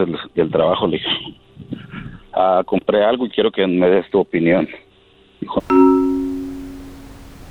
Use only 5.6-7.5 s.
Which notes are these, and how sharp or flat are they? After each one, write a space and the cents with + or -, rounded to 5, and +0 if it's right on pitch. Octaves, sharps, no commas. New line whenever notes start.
C#4 -20 F#4 +0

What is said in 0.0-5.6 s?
del, del trabajo, le dije, ah, compré algo y quiero que me des tu opinión. Dijo,